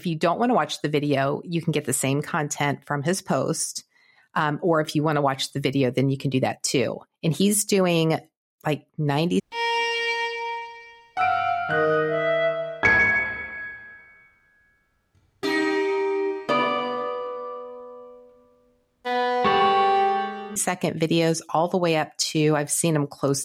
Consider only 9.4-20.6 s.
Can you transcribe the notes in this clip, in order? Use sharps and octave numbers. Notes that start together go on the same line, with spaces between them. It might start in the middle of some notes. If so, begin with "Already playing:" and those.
A#4
F5 F#5 E6 D7
D#3 D#5 F#6
E5
G#6 C#7
D#4 G4
B3 D5
B3
G#3 G4 A4 D5 C#6